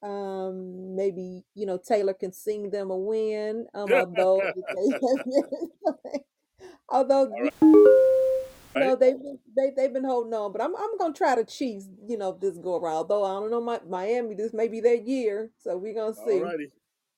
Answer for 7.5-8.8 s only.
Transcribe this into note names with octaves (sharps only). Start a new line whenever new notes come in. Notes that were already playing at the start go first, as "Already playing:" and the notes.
D#4
G#4
C5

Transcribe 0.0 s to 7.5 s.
Um, maybe you know Taylor can sing them a win. Um, although although you right.